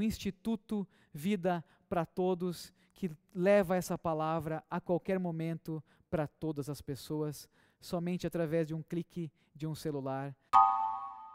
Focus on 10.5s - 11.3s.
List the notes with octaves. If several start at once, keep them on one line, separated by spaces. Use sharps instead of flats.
G5 A5 B5 C#6 D#6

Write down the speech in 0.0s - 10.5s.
Instituto Vida para Todos, que leva essa palavra a qualquer momento para todas as pessoas somente através de um clique de um celular